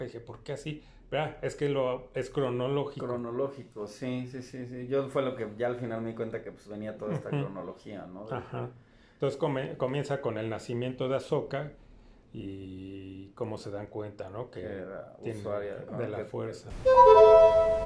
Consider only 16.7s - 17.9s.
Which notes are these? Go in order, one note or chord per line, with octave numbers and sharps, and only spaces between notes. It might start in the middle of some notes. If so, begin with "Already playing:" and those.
C5
B5
A4
E5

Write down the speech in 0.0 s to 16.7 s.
Y dije, ¿por qué así? Ah, es que lo es cronológico. Cronológico, sí, sí, sí, sí. Yo fue lo que ya al final me di cuenta que pues venía toda esta cronología, ¿no? Ajá. Entonces comienza con el nacimiento de Ahsoka y cómo se dan cuenta, ¿no? Que, tiene usuaria, de, la fuerza.